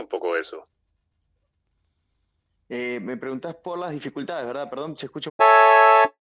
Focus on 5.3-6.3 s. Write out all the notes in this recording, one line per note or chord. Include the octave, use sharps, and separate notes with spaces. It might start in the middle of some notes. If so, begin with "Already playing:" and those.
A4 C#5 E5 G#5 A5